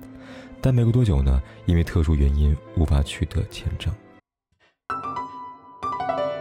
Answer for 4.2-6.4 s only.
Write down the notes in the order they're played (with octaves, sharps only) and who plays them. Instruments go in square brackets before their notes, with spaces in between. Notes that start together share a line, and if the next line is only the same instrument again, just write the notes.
[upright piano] E6
D6
B5
D6
B5
F#5
E5
D5